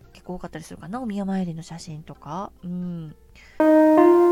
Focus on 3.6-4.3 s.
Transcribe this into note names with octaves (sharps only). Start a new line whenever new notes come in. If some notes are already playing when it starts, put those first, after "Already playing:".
Already playing: D#4
F4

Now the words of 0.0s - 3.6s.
結構多かったりするかな、お宮参りの写真とか。うん。